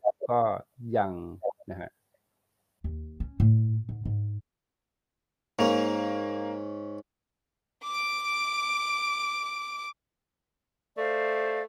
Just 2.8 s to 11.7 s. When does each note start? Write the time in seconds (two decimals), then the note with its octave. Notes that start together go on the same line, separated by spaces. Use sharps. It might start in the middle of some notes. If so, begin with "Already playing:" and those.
2.84 D#2
3.20 C#4
3.40 A2
3.89 G#2
4.05 G#2
5.59 G#2 A#3 C#4 F7
7.83 D6 D7
10.98 A3 C5 D5 F5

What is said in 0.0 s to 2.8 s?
ก็ยังนะฮะ